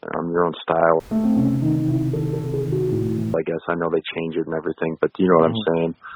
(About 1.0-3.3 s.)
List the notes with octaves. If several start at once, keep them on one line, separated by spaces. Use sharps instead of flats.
A3
C4
C3 C#4
D#3 D#4
C3 E4
D#3 A4
A4
C3
G#4
D#3
F#4
A2
E3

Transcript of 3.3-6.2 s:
I guess I know they change it and everything, but you know what I'm saying.